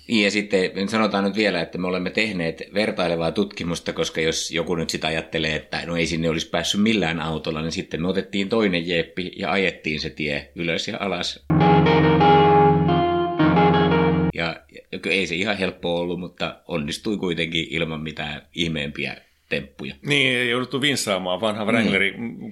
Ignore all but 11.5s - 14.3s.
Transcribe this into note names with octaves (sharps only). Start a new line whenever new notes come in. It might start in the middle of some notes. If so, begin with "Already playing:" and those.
Already playing: F2 D#3
G#4
A#4
A#4
G#4
F4
F2 D#3 D#4
G#4
G#4
A#4